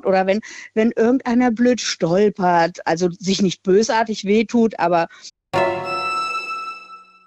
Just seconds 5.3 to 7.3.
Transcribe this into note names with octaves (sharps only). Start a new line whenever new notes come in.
F#3 F4 E5
E6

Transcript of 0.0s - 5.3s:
Oder wenn, wenn irgendeiner blöd stolpert, also sich nicht bösartig wehtut, aber,